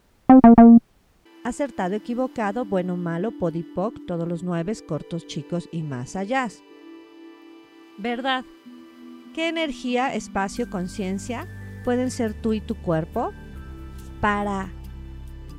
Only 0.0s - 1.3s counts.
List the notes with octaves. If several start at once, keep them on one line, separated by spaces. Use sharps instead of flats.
C4
A#3
A#3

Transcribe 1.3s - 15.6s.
Acertado, equivocado, bueno, malo, podipoc, todos los nueve, cortos, chicos y más allá. ¿Verdad? ¿Qué energía, espacio, conciencia pueden ser tú y tu cuerpo para